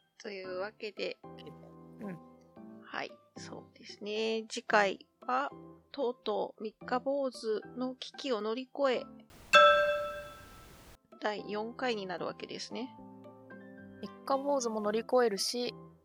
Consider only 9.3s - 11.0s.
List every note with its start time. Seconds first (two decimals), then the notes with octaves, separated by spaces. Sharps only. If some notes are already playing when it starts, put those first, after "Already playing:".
9.53 D5 E6 G6 E7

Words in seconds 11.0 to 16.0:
第4回になるわけですね。三日坊主も乗り越えるし、